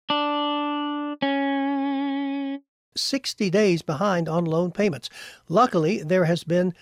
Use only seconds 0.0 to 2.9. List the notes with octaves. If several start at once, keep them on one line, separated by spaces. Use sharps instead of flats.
D4
C#4